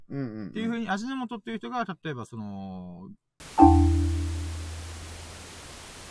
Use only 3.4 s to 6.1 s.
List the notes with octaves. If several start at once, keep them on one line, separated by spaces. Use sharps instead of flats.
E2 D4 E4 G5 A5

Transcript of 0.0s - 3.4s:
うん。うん。っていう風に味の素っていう人が、例えばその、